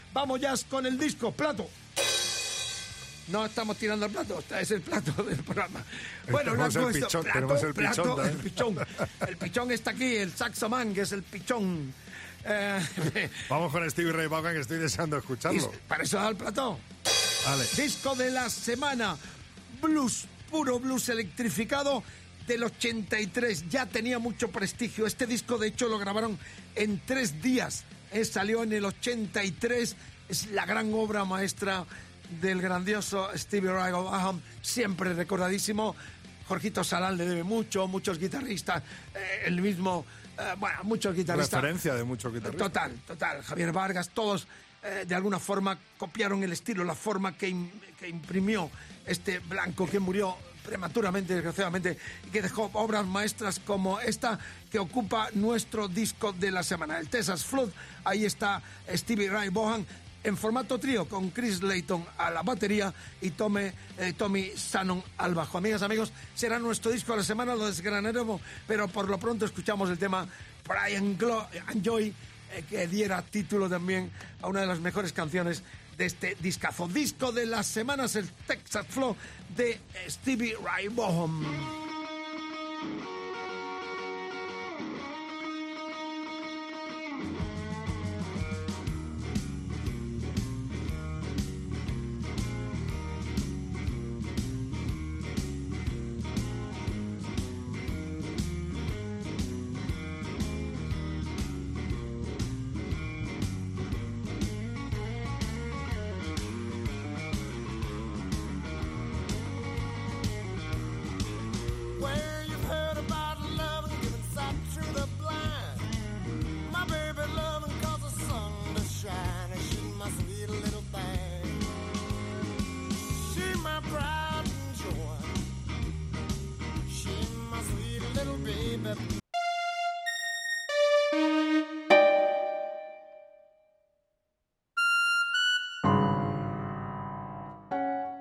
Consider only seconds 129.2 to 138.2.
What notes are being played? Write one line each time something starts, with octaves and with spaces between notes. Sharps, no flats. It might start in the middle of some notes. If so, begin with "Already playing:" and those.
F5
A#6
A#6
D5
D#4
D5 D#5 G5 G#5
F6
F#6
G#1 G2 C#3 C6
C#4 F#5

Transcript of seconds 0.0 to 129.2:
vamos ya con el disco, plato. No estamos tirando el plato, este es el plato del programa. Bueno, Tenemos una el cosa, pichón, plato, tenemos el plato, pichón el pichón. El pichón está aquí, el saxoman, que es el pichón. Eh, Vamos con Stevie Ray Vaughan, que estoy deseando escucharlo. para eso da el plato. Vale. Disco de la semana, blues, puro blues electrificado del 83. Ya tenía mucho prestigio. Este disco, de hecho, lo grabaron en tres días. Eh, salió en el 83. Es la gran obra maestra del grandioso Stevie Ray Vaughan, siempre recordadísimo. Jorgito Salán le debe mucho, muchos guitarristas, eh, el mismo, eh, bueno, muchos guitarristas. Referencia de muchos guitarristas. Total, total. Javier Vargas, todos eh, de alguna forma copiaron el estilo, la forma que, im- que imprimió este blanco que murió prematuramente, desgraciadamente, y que dejó obras maestras como esta que ocupa nuestro disco de la semana, el Texas Flood. Ahí está Stevie Ray Vaughan en formato trío con Chris Layton a la batería y Tome, eh, Tommy Shannon al bajo. Amigas, amigos, será nuestro disco de la semana, lo desgranaremos, pero por lo pronto escuchamos el tema Brian Glo Joy, eh, que diera título también a una de las mejores canciones de este discazo. Disco de las semanas, el Texas Flow de Stevie Ray Vaughan. Baby.